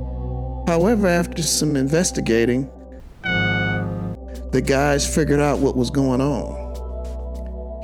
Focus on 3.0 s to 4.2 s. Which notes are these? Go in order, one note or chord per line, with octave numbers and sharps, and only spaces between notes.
G#1 F3 F#5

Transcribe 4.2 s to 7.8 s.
the guys figured out what was going on.